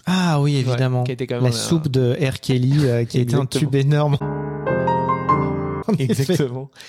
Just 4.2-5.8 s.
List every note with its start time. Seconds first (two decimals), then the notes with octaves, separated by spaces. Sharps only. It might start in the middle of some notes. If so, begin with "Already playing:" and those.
Already playing: D2 D3 G#3
4.66 F2 C3 F3 G#3 C5
4.87 A#5
5.09 C6
5.29 F2 D3 G3 C6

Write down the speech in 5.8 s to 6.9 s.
en effet. Exactement.